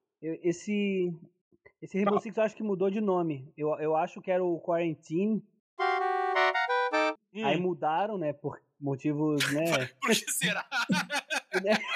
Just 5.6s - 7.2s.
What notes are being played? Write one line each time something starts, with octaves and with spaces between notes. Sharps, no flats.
F#4 G4 F5 C6
F#4 G4
F#4 D5 E5 F#5 A#5 C6
F5 F#5 A#5
B4 G5
D#4 A4 G5 A5 D6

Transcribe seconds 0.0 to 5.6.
Esse, esse Rainbow Six eu acho que mudou de nome. Eu, eu acho que era o Quarantine.